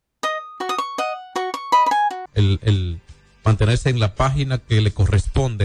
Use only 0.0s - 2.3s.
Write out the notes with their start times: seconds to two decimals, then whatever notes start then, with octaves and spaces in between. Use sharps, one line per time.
0.23 D#5 D#6
0.60 F#4 C#6
0.69 D#6
0.78 C#6
0.98 D#5 F#5
1.36 F#4 C#6
1.54 C#6
1.72 D#5 B5
1.86 B5
1.91 G#5
2.11 F#4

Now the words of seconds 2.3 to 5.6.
el, el mantenerse en la página que le corresponde